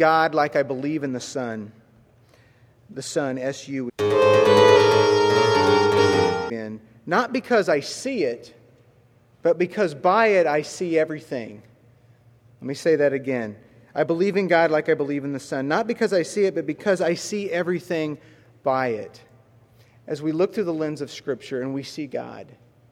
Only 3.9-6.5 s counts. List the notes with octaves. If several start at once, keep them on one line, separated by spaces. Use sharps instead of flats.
G#2
A2 C5
G#2
A2
G#2 B4
A2
G#2
A2 A#4
G#2
A#2
A2
G2
G#2
G#2
G2 A#4
F2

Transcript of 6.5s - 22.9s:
N, not because I see it, but because by it I see everything. Let me say that again. I believe in God like I believe in the Sun, not because I see it, but because I see everything by it. As we look through the lens of Scripture and we see God,